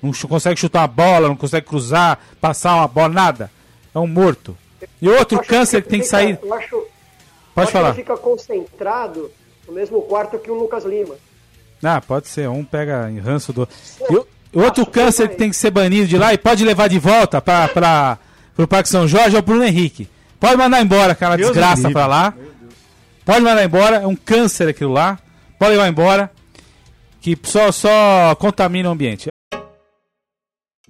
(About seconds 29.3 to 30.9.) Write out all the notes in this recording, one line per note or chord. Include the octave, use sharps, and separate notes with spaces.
D4 G#4 C#5 D#5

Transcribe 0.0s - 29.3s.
Não consegue chutar a bola, não consegue cruzar, passar uma bola, nada. É um morto. E outro Eu acho câncer que tem que sair. Eu acho, eu Pode acho que falar. ele fica concentrado no mesmo quarto que o Lucas Lima. Ah, pode ser. Um pega em ranço do. O- outro que câncer que tem que ser banido de lá e pode levar de volta pra, pro Parque São Jorge é o Bruno Henrique. Pode mandar embora aquela Deus desgraça pra lá. Pode mandar embora. É um câncer aquilo lá. Pode levar embora. Que só, só contamina o ambiente.